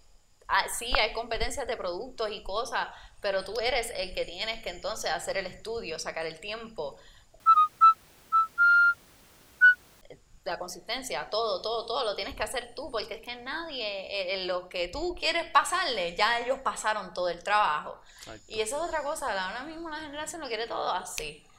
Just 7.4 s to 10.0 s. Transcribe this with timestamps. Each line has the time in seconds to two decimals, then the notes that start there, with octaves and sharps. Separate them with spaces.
7.47 E6
7.55 D#6
7.81 E6
8.33 E6
8.59 F6
9.62 F#6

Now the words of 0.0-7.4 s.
ah, sí hay competencias de productos y cosas, pero tú eres el que tienes que entonces hacer el estudio, sacar el tiempo,